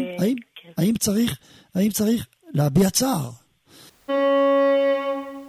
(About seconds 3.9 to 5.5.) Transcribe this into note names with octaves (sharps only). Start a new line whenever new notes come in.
C#4